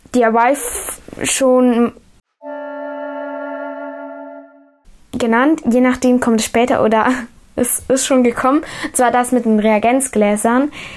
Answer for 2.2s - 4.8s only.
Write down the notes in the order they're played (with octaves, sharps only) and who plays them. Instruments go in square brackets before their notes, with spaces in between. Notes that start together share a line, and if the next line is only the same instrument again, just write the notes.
[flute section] C#4 D5 E5 A5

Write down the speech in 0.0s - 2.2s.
DIY schon